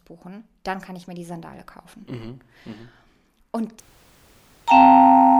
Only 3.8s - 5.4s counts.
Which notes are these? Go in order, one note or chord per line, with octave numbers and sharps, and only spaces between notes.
C4 F5 G5 A5 A#5